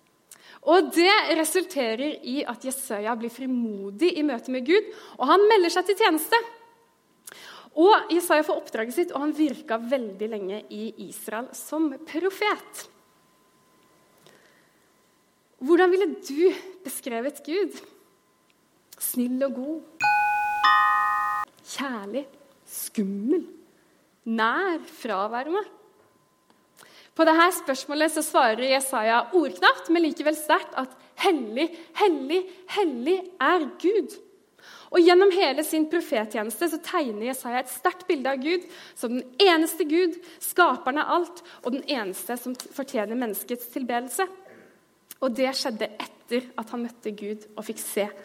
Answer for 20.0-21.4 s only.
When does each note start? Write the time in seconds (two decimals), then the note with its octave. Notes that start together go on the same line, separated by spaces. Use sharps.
20.01 G#5 F#6 D#7
20.64 C6 D6 D#6 A6 A#6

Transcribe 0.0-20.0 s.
Og Det resulterer i at Jesaja blir frimodig i møte med Gud, og han melder seg til tjeneste. Og Jesaja får oppdraget sitt, og han virka veldig lenge i Israel som profet. Hvordan ville du beskrevet Gud? Snill og god,